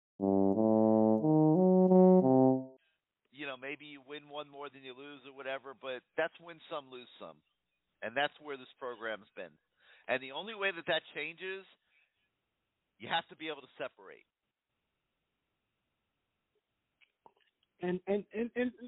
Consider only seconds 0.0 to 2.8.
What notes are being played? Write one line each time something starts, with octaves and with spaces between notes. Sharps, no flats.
G2
A2
D#3
F#3
F#3
C3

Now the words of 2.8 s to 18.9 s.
you know, maybe you win one more than you lose or whatever, but that's win some, lose some. And that's where this program's been. And the only way that that changes, you have to be able to separate. and and and and